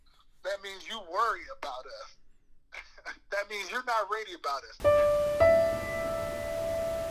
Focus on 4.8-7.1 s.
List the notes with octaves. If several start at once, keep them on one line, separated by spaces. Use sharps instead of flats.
D5
E5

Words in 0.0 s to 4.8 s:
That means you worry about us. that means you're not ready about us.